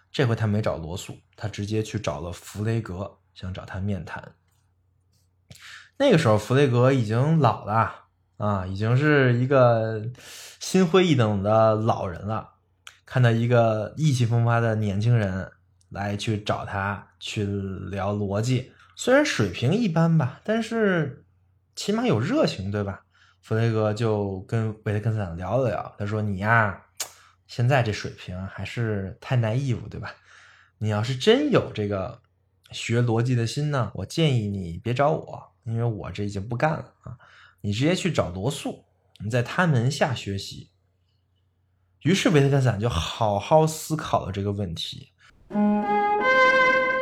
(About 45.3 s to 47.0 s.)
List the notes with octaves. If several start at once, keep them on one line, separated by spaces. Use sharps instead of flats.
G#3
G#4
C5